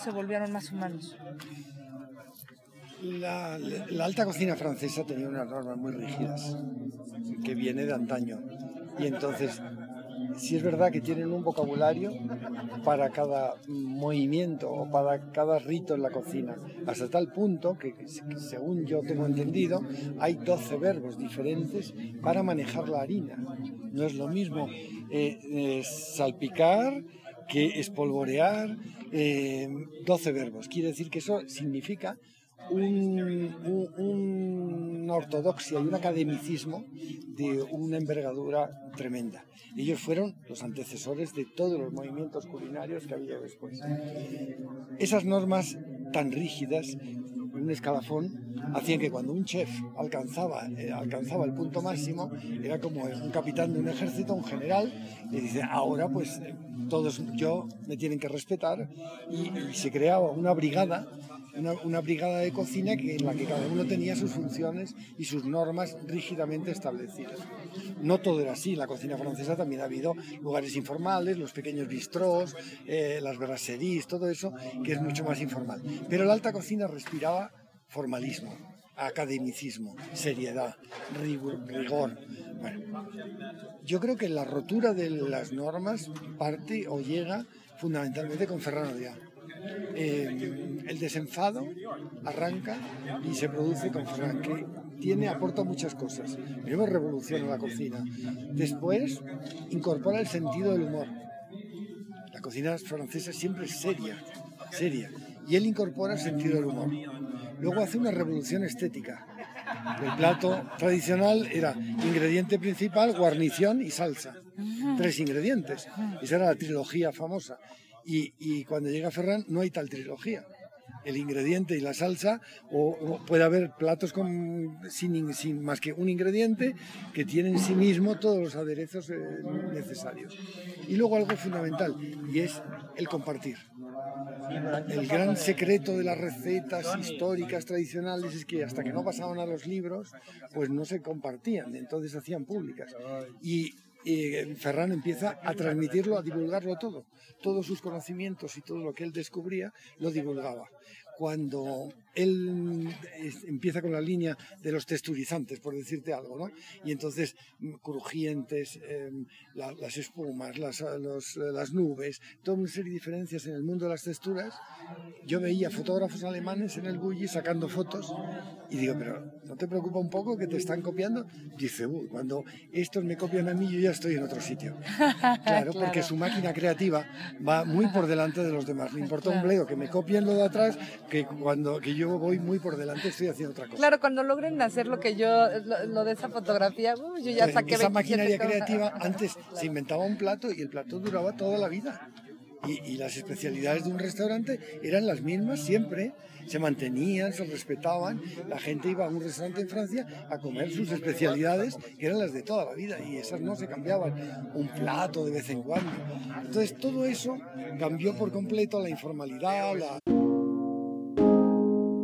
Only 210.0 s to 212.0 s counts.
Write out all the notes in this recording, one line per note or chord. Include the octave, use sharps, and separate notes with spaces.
A#3 C#4 F4
G#3 C4 D#4 G#4